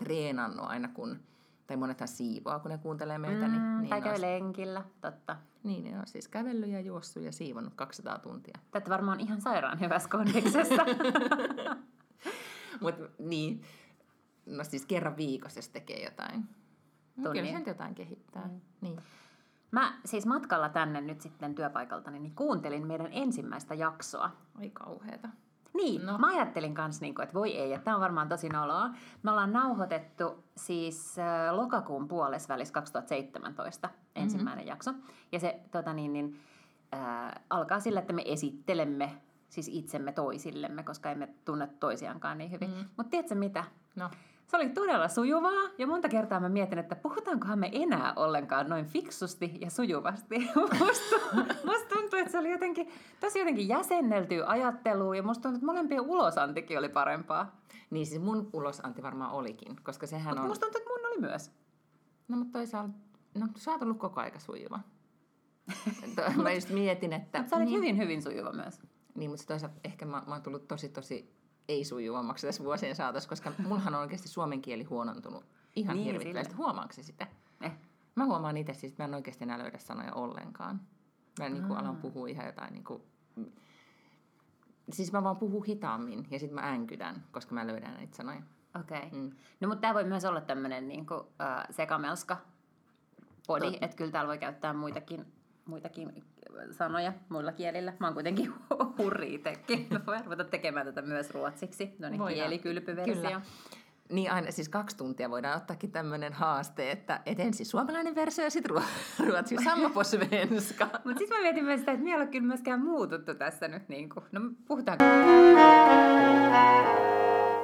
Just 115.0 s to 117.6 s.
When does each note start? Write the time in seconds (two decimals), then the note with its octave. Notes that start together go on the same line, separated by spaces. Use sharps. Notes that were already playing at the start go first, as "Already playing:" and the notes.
Already playing: B3 C#4
115.25 F4
115.56 A#3 D#4
115.88 C#4
116.21 B2
116.51 B3
116.84 G#2 A#3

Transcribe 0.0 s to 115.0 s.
treenannut aina kun, tai monethan siivoaa, kun ne kuuntelee meitä, niin, Mm, niin, tai ne käy lenkillä, totta. niin ne on siis kävellyt ja juossut ja siivonnut 200 tuntia. Tätä varmaan ihan sairaan hyvässä kondiksessa. Mutta niin, no siis kerran viikossa, jos tekee jotain. No, Tunnin. kyllä se nyt jotain kehittää. Mm. Niin. Mä siis matkalla tänne nyt sitten työpaikaltani, niin kuuntelin meidän ensimmäistä jaksoa. Oi kauheeta. Niin, no. Mä ajattelin kanssa, niin kuin, että voi ei, että tämä on varmaan tosi noloa. Me ollaan nauhoitettu siis äh, lokakuun puolesvälissä 2017 ensimmäinen mm-hmm. jakso. Ja se tota niin, niin, äh, alkaa sillä, että me esittelemme siis itsemme toisillemme, koska emme tunne toisiaankaan niin hyvin. Mm-hmm. Mutta tiedätkö mitä? No, Se oli todella sujuvaa ja monta kertaa mä mietin, että puhutaankohan me enää ollenkaan noin fiksusti ja sujuvasti. musta, musta tuntuu, että se oli jotenkin, tosi jotenkin jäsenneltyä ajattelua ja musta tuntuu, että molempien ulosantikin oli parempaa. niin siis mun ulosanti varmaan olikin, koska sehän Mutta on... musta tuntuu, että mun oli myös. No mutta toisaalta, no sä oot ollut koko aika sujuva. Mä just mietin, että... Mutta sä olit niin, hyvin, hyvin sujuva myös. Niin, mutta toisaalta ehkä mä, mä oon tullut tosi, tosi ei-sujuvammaksi tässä vuosien saatossa, koska mullahan on oikeasti suomen kieli huonontunut ihan Niin, hirvittävästi. Huomaatko sitä? Eh. Mä huomaan itse siis, että mä en oikeasti enää löydä sanoja ollenkaan. Mä niin kuin alan puhua ihan jotain niin kuin... Siis mä vaan puhun hitaammin ja sitten mä änkydän, koska mä löydän niitä sanoja. Okei. Okay. Mm. No mutta tämä voi myös olla tämmöinen niin kuin, äh, sekamelska podi, että kyllä täällä voi käyttää muitakin, muitakin sanoja muilla kielillä. Mä oon kuitenkin hurri itsekin. Mä voin ruveta tekemään tätä myös ruotsiksi. No niin, kielikylpyversio. Kyllä. Niin aina, siis kaksi tuntia voidaan ottaakin tämmöinen haaste, että et ensin suomalainen versio ja sitten ruo- ruotsi, samma på svenska. Mutta sitten mä mietin myös sitä, että me ei ole kyllä myöskään muututtu tässä nyt. Niin kuin, no puhutaan